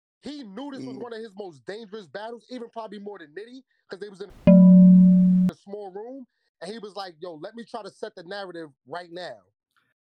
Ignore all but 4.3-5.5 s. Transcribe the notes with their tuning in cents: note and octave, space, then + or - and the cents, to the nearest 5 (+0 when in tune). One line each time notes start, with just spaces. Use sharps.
F#3 -25